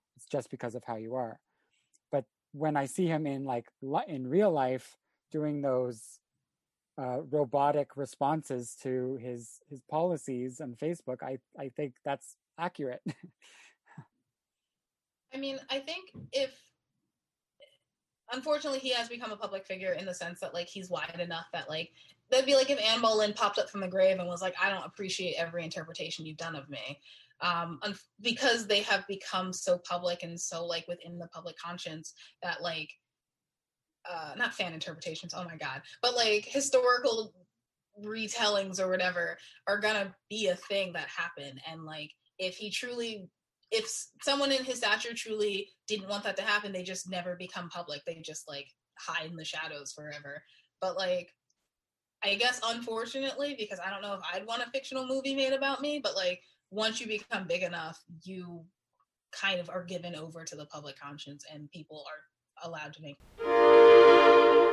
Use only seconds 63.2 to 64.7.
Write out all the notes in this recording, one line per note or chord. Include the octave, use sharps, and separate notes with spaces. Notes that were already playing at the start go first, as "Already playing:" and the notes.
D4 F4 G#4 A#4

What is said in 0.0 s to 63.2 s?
it's just because of how you are. But when I see him in like in real life doing those uh, robotic responses to his his policies on Facebook, I I think that's accurate. I mean, I think if unfortunately he has become a public figure in the sense that like he's wide enough that like that'd be like if Anne Boleyn popped up from the grave and was like, I don't appreciate every interpretation you've done of me. Um, because they have become so public and so like within the public conscience that like uh not fan interpretations, oh my god, but like historical retellings or whatever are gonna be a thing that happen and like if he truly if someone in his stature truly didn't want that to happen, they just never become public. They just like hide in the shadows forever. But like, I guess unfortunately, because I don't know if I'd want a fictional movie made about me, but like once you become big enough, you kind of are given over to the public conscience and people are allowed to make